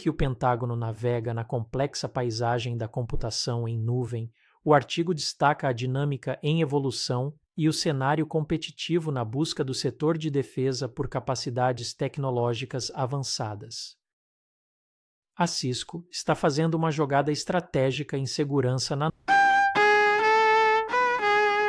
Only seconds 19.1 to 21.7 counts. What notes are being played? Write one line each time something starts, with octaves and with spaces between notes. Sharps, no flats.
G5
G#4
A4
B4
G#4